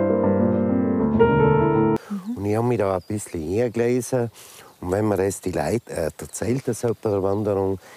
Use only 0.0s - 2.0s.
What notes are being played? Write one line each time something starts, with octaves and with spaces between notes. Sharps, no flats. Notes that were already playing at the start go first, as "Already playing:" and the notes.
Already playing: G2 E4 C5
A#3
G2
A#2
A#2
C4
A3
D2
E1
A#4
D3
D3 A4
E4
A2